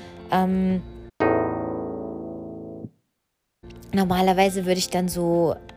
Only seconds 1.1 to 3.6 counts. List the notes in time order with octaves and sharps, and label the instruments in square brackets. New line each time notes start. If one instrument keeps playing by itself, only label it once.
[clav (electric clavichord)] A1 E2 A2 D#4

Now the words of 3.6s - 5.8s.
normalerweise würde ich dann so